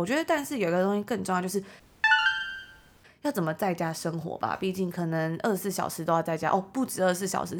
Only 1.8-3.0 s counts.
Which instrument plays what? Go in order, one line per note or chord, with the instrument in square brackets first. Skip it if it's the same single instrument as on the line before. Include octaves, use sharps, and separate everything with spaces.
[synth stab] A5
F#6
F6
G6